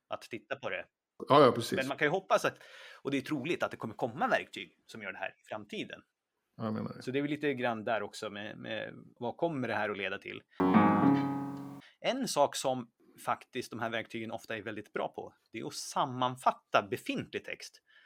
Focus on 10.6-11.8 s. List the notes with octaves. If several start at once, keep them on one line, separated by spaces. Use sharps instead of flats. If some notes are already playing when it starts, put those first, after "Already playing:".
Already playing: F#2
G#2
C#3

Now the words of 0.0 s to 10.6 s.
att titta på det. Ja, ja, precis. Men man kan ju hoppas att, och det är troligt att det kommer komma verktyg som gör det här i framtiden. Ja, jag menar det. Så det är väl lite grann där också med, med vad kommer det här att leda till?